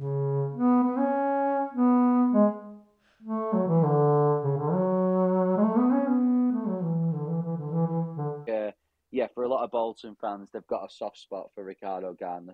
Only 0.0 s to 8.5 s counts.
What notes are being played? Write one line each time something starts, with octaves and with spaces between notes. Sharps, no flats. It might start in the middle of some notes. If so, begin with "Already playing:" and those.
Already playing: C#3
B3
B3
C#4
B3
G#3
A3
F#3
E3
D3
C#3
D3
F#3
G#3
A3
B3
C#4
B3
A3
F#3
E3
D3
E3
E3
D3
E3
E3
D3